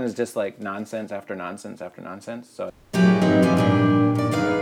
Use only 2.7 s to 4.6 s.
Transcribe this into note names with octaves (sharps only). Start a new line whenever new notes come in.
A#2 F#3 E4 G4 G#4
F#3 C4 D#4 B4 E5
E2 F3 G4 G#5
A#2 G3 D4
D#3 D5
D#4 G#4 B4 F5